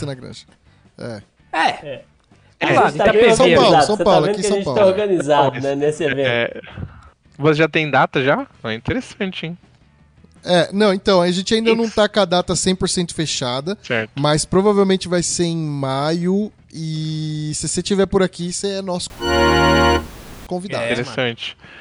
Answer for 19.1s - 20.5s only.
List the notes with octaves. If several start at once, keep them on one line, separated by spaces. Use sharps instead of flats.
D#2 C#4 F4 A#4 F#6